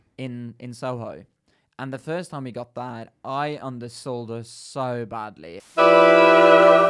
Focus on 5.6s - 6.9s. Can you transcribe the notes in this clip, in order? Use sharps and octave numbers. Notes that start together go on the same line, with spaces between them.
F3 E4 G4 B4 D5 E5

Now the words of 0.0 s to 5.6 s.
in in Soho. And the first time we got that, I undersold us so badly.